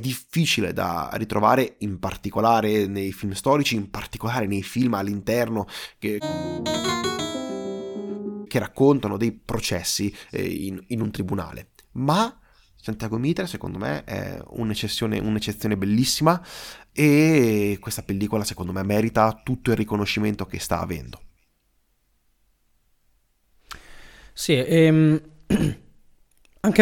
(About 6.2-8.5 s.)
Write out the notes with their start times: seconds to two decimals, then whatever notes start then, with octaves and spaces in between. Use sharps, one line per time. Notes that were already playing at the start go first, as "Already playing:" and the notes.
Already playing: D3 D#4
6.28 F2
6.43 F3
6.58 A#3
6.66 D#4
6.74 A#3 E4
6.84 F#4
6.88 A#3 F4
7.04 F#4 G#4
7.19 D#4 E4
7.34 C4
7.49 G3
7.65 G3
7.79 G3
7.95 G#3
8.09 G#3
8.26 G#3